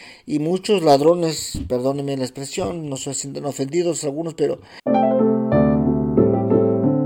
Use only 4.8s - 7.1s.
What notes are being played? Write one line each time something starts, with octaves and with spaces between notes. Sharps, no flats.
C3 A3 C4 D5
G5
E5
C5
C3 A3 C4 A4
D2 C3 A3 D5
D2 C3 A3
A2 G3 C4 A4
G4
A2 G3 C4 A4
D3 C4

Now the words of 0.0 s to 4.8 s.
y muchos ladrones, perdónenme la expresión, no soy siendo ofendidos algunos, pero